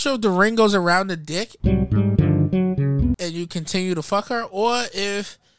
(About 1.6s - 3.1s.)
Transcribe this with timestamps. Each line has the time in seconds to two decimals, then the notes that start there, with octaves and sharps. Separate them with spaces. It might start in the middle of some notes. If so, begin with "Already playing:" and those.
1.64 C2 A2 F#3 G3
1.91 G#2 G3
2.18 G2 D3 D#3 F3
2.53 F#3
2.78 C#3
2.99 C2 F2 B3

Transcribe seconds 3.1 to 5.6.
and you continue to fuck her, or if